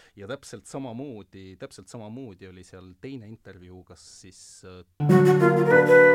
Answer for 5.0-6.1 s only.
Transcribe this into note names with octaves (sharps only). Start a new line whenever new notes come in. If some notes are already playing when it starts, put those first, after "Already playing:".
Already playing: D3
F#3 F#4
F#4
A#3 F4
F4
A#4
D4 B4
B4